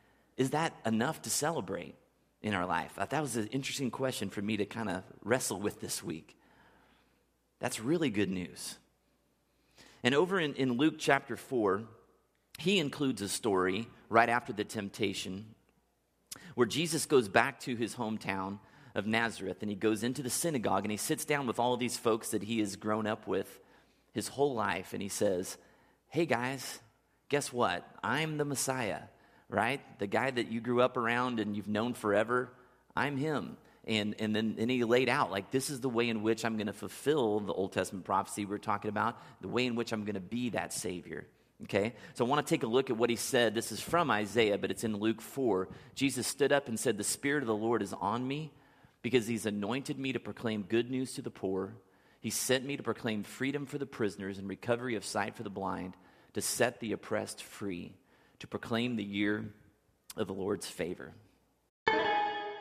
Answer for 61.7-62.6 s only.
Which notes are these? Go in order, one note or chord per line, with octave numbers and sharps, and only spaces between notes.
A4
D#4
E4
G#4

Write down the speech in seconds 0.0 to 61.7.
is that enough to celebrate in our life? That was an interesting question for me to kind of wrestle with this week. That's really good news. And over in, in Luke chapter 4, he includes a story right after the temptation where Jesus goes back to his hometown of Nazareth and he goes into the synagogue and he sits down with all of these folks that he has grown up with his whole life and he says, Hey guys, guess what? I'm the Messiah, right? The guy that you grew up around and you've known forever, I'm him. And, and then and he laid out, like, this is the way in which I'm going to fulfill the Old Testament prophecy we are talking about, the way in which I'm going to be that Savior. Okay? So I want to take a look at what he said. This is from Isaiah, but it's in Luke 4. Jesus stood up and said, The Spirit of the Lord is on me because he's anointed me to proclaim good news to the poor. He sent me to proclaim freedom for the prisoners and recovery of sight for the blind, to set the oppressed free, to proclaim the year of the Lord's favor.